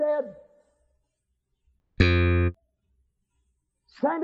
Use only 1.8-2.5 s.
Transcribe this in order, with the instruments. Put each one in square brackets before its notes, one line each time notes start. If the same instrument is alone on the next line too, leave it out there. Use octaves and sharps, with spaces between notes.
[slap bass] F2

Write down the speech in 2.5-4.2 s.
Sent